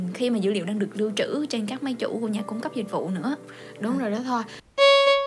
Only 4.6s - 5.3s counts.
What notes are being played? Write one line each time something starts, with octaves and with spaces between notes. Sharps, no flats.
C#5